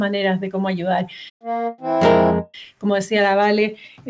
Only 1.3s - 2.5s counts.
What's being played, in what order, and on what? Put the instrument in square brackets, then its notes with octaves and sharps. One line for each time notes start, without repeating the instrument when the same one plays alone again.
[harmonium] A#3
E3 C4
[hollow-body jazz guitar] F2 G#3 A#4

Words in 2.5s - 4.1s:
Como decía la Vale,